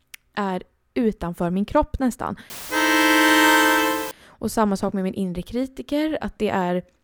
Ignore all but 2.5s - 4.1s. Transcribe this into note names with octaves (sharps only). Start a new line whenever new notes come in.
D#4 E4 A4 C5